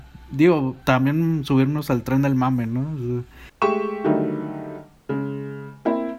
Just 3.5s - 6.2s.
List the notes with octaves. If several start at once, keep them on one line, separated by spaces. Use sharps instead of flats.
G#3 A3 G4 C#6 E7
D3 D#3 F#3 G3 A3 D#4
C#3 G#3
A#3 C4 E4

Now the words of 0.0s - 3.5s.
Digo, también subirnos al tren del mame, ¿no?